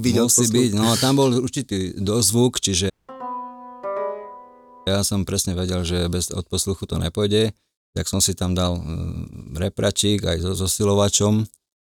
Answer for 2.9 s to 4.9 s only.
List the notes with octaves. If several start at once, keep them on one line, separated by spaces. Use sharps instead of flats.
C4
B3
G3
G#3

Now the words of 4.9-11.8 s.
ja som presne vedel, že bez odposluchu to nepôjde tak som si tam dal mm, repračík aj so zosilovačom